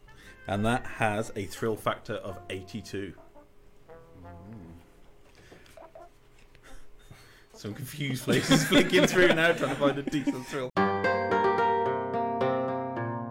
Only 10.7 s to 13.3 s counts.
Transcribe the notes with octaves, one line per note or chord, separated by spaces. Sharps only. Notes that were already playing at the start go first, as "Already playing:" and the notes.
G2 G4
A#3 C5
G2 A#4
G4
A#3 A#4
C3
A#3
C3 C4
A#3
A#2